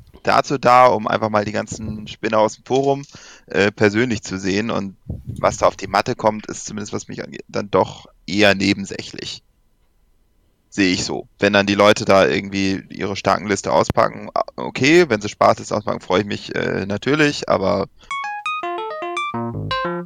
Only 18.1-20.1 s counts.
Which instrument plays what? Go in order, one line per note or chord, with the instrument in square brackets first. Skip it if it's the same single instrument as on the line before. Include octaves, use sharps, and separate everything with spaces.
[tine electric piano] C#6
G#5
D#6
F4
A4
D#5
F4
D6
A#2
G#1
C5
F3